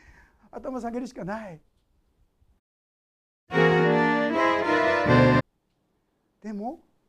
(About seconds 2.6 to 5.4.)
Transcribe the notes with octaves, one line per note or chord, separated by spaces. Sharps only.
E3 A#3 C4 F#4 G#4 A#4
A#3 D4
E4 G#4 C5 D#5 E5
D#4 F4 A#4 B4 D5 E5
D2 B2 D3 D4 C5